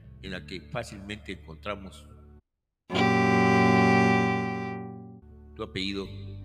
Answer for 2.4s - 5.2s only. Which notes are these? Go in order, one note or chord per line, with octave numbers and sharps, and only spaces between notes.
F#2 A#2 G4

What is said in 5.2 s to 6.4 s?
tu apellido